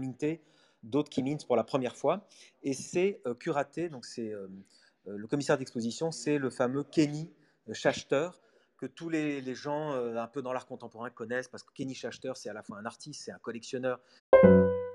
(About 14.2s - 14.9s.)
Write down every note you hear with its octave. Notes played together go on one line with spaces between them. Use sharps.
C5
F#2 B4